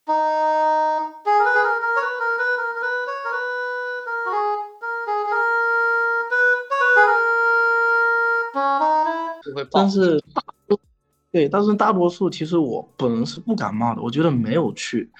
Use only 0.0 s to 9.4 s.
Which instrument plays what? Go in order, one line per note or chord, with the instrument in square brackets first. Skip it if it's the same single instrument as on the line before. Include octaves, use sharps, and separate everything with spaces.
[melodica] D#4
G#4
A#4
B4
G#4
A#4
A#4
C#5
B4
A#4
B4
A#4
A#4
B4
C#5
A#4
B4
A#4
F#4
G#4
A#4
G#4
G#4
A#4
B4
C#5
B4
G#4
A#4
C#4
D#4
E4